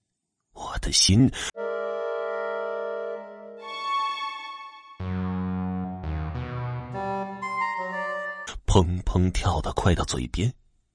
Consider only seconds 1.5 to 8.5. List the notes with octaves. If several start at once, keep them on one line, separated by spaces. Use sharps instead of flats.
G#3 A#4 D5 E5
A5 C#6
F#2
D#2
B2
G3
C6
A#5
F#3
D5